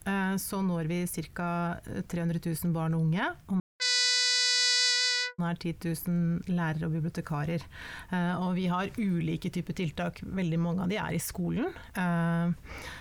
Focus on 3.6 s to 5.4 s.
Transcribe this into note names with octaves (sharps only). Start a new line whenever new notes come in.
B4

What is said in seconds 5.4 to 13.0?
nær 10 000 lærere og bibliotekarer. Eh, og vi har ulike typer tiltak, veldig mange av de er i skolen. Eh,